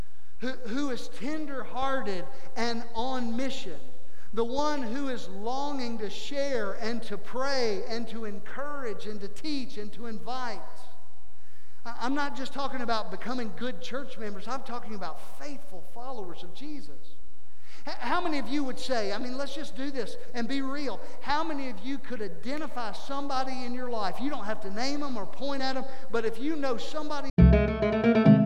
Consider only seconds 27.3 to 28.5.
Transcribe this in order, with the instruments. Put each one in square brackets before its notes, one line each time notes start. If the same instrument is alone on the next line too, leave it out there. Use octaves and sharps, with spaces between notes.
[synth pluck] C2 C3 F3 [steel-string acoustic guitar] A3
[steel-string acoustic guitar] G#3
A3
G#3
A3
A#3
A3
[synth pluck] C3 D#3 G#3 C4 [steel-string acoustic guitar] A3